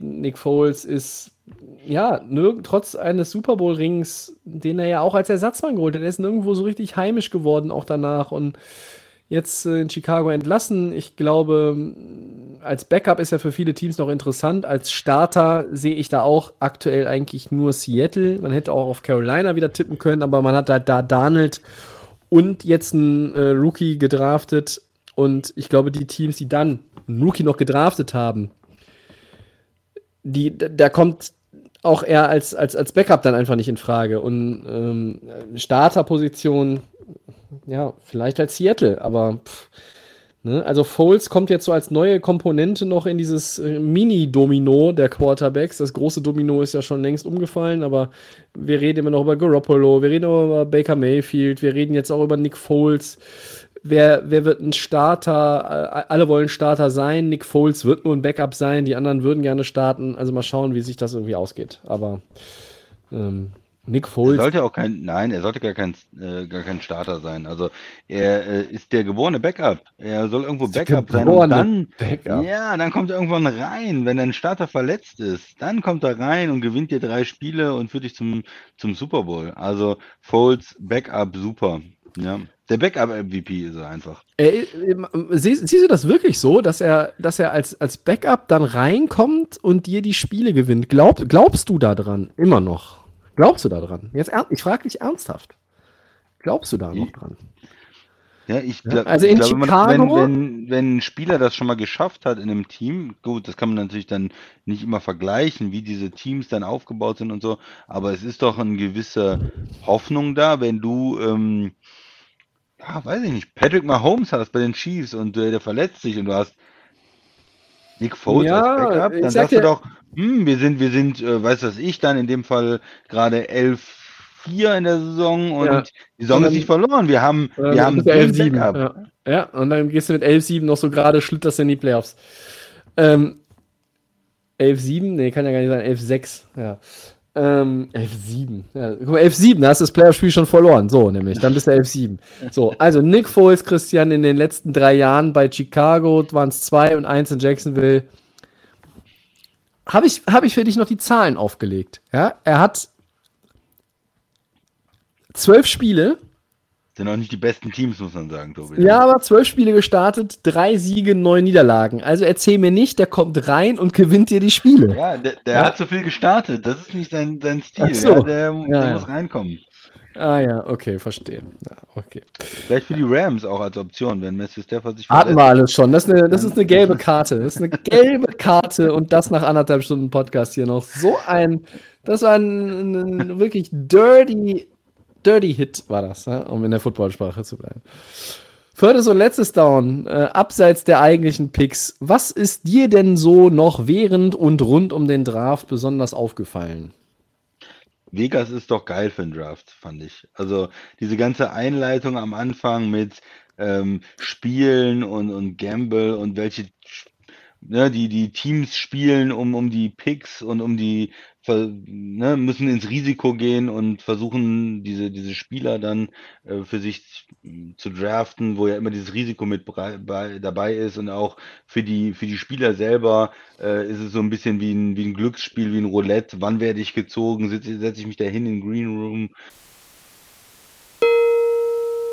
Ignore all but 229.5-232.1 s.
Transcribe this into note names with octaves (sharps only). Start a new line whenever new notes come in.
A#4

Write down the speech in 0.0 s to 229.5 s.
Nick Foles ist ja trotz eines Super Bowl Rings, den er ja auch als Ersatzmann geholt hat, er ist nirgendwo so richtig heimisch geworden auch danach und jetzt äh, in Chicago entlassen. Ich glaube, als Backup ist er für viele Teams noch interessant. Als Starter sehe ich da auch aktuell eigentlich nur Seattle. Man hätte auch auf Carolina wieder tippen können, aber man hat halt da Donald und jetzt einen äh, Rookie gedraftet. Und ich glaube, die Teams, die dann einen Rookie noch gedraftet haben, die, da kommt auch er als, als, als Backup dann einfach nicht in Frage. Und ähm, Starterposition, ja, vielleicht als Seattle, aber pff, ne? also Foles kommt jetzt so als neue Komponente noch in dieses äh, Mini-Domino der Quarterbacks. Das große Domino ist ja schon längst umgefallen, aber wir reden immer noch über Garoppolo, wir reden auch über Baker Mayfield, wir reden jetzt auch über Nick Foles wer, wer wird ein Starter? Äh, alle wollen Starter sein. Nick Foles wird nur ein Backup sein. Die anderen würden gerne starten. Also mal schauen, wie sich das irgendwie ausgeht. Aber ähm, Nick Foles. Er sollte auch kein, nein, er sollte gar kein, äh, gar kein Starter sein. Also er äh, ist der geborene Backup. Er soll irgendwo Backup sein. Und dann, Backup. ja, dann kommt er irgendwann rein, wenn ein Starter verletzt ist. Dann kommt er rein und gewinnt dir drei Spiele und führt dich zum, zum Super Bowl. Also Foles Backup super. Ja. Der Backup-MVP ist er einfach. Äh, siehst, siehst, du das wirklich so, dass er, dass er als, als Backup dann reinkommt und dir die Spiele gewinnt? Glaub, glaubst du da dran? Immer noch? Glaubst du da dran? Jetzt, ich frage dich ernsthaft. Glaubst du da noch dran? Ja, ich glaube, ja, also in glaube, Chicago, wenn, wenn, wenn ein Spieler das schon mal geschafft hat in einem Team, gut, das kann man natürlich dann nicht immer vergleichen, wie diese Teams dann aufgebaut sind und so, aber es ist doch eine gewisse Hoffnung da, wenn du ähm, ja, weiß ich nicht, Patrick Mahomes hast bei den Chiefs und äh, der verletzt sich und du hast Nick Foles ja, als Backup, dann sagst du doch, hm, wir sind, wir sind, äh, weiß was ich, dann in dem Fall gerade 11-4 in der Saison und ja. die Saison ist nicht verloren. Wir haben, wir haben 11-7. Ja. ja, und dann gehst du mit 11-7 noch so gerade, schlitterst in die Playoffs. Ähm, 11-7? Nee, kann ja gar nicht sein, 11-6. Ja. Ähm, 11-7. Ja, guck mal, 11-7, da hast du das Playerspiel schon verloren. So, nämlich. Dann bist du 11-7. So, also Nick Foles, Christian, in den letzten drei Jahren bei Chicago waren es zwei und eins in Jacksonville. Habe ich, hab ich für dich noch die Zahlen aufgelegt. Ja, er hat zwölf Spiele. Sind auch nicht die besten Teams, muss man sagen, Tobi. Ja, aber zwölf Spiele gestartet, drei Siege, neun Niederlagen. Also erzähl mir nicht, der kommt rein und gewinnt dir die Spiele. Ja, der, der Ja. hat so viel gestartet. Das ist nicht sein, sein Stil. Ach so. Ja, der Ja, der muss reinkommen. Ah ja, okay, verstehe. Ja, okay. Vielleicht für die Rams auch als Option, wenn Messi Stafford sich Hatten wir alles schon. Das ist, eine, das ist eine gelbe Karte. Das ist eine gelbe Karte und das nach anderthalb Stunden Podcast hier noch. So ein, das war ein, ein wirklich dirty, dirty Hit war das, ja, um in der Footballsprache zu bleiben. Viertes und letztes Down, äh, abseits der eigentlichen Picks. Was ist dir denn so noch während und rund um den Draft besonders aufgefallen? Vegas ist doch geil für einen Draft, fand ich. Also diese ganze Einleitung am Anfang mit ähm, Spielen und, und Gamble und welche ne, die, die Teams spielen um, um die Picks und um die ne, müssen ins Risiko gehen und versuchen, diese, diese Spieler dann äh, für sich zu draften, wo ja immer dieses Risiko mit bei, dabei ist und auch für die, für die Spieler selber äh, ist es so ein bisschen wie ein, wie ein Glücksspiel, wie ein Roulette. Wann werde ich gezogen? Setze setz ich mich da hin in den Green Room?